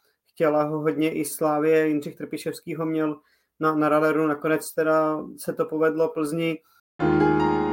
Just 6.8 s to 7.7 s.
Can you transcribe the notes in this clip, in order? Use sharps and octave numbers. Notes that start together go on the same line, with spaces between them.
D#2 D#3 G#3 F4
G#4
A#5